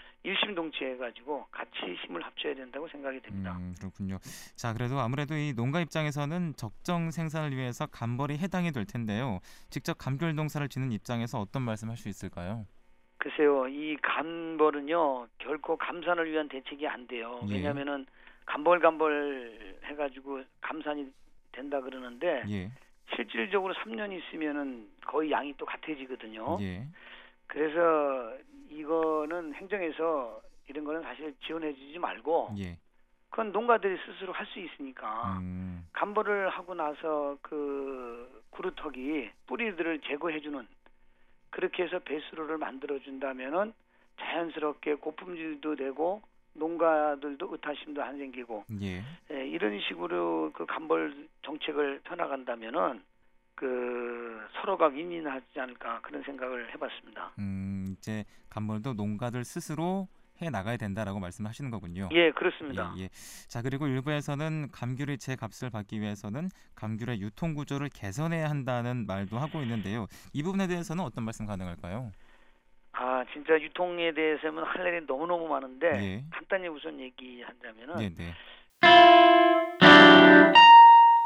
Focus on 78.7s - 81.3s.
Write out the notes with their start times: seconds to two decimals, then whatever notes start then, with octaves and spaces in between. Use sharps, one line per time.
78.83 E4 F4
79.82 F#3 D4 E4 G4
80.55 A#5